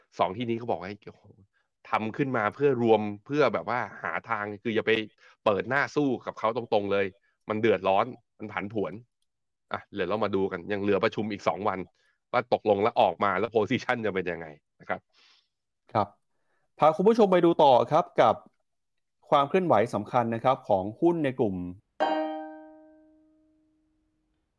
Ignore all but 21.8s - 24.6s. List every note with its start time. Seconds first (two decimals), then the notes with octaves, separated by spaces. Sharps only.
22.00 D#4 G5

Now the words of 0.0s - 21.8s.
สองที่นี้เขาบอกให้ทำขึ้นมาเพื่อรวมเพื่อแบบว่าหาทางคืออย่าไปเปิดหน้าสู้กับเขาตรงๆเลยมันเดือดร้อนมันผันผวนอะเดี๋ยวเรามาดูกันยังเหลือประชุมอีกสองวันว่าตกลงแล้วออกมาแล้วโพซิชันจะเป็นยังไงนะครับครับพาคุณผู้ชมไปดูต่อครับกับความเคลื่อนไหวสำคัญนะครับของหุ้นในกลุ่ม